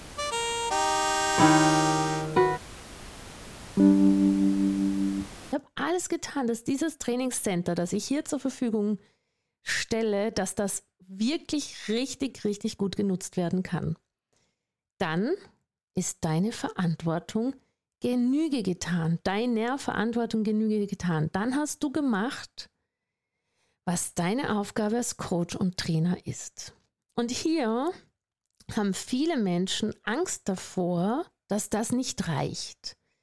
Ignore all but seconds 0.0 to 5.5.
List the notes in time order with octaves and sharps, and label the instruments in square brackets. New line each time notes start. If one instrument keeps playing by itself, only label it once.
[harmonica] D5
A#4
D#4 G4
[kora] D#3 E4 C#5
F#4 B4
[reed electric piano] G3 D4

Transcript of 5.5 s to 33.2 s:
habe alles getan, dass dieses Trainingscenter, das ich hier zur Verfügung stelle, dass das wirklich richtig, richtig gut genutzt werden kann. Dann ist deine Verantwortung Genüge getan, deiner Verantwortung Genüge getan. Dann hast du gemacht, was deine Aufgabe als Coach und Trainer ist. Und hier haben viele Menschen Angst davor, dass das nicht reicht.